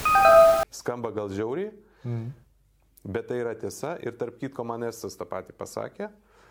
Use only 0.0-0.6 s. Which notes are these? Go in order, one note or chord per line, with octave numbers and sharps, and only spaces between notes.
D#6
G5
E5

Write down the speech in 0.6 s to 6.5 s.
Skamba gal žiauriai, mm. Bet tai yra tiesa ir tarp kitko man Estas tą patį pasakė,